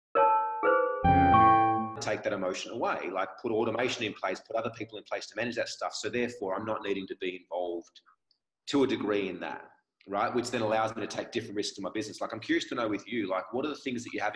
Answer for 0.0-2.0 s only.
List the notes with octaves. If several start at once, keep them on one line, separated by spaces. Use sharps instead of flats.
A#4 C#5 A5
G#4 B4 C5
F2 C#3 G5
A2 G#5 C#6